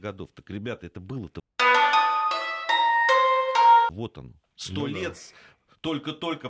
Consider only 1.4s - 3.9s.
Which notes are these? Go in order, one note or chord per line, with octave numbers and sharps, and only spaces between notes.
B3
D4
D#6
E5
A#5
C5
A#4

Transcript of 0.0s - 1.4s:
годов. Так, ребята, это было-то